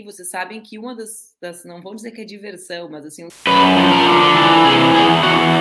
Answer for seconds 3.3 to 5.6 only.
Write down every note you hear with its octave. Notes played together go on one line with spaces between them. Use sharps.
F#2 B4
F3
A#4
D3
E3 A4
C3 G#4
E2 G#4
E2 F#4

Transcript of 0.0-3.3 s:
Vocês sabem que uma das, das, não vou dizer que é diversão, mas assim um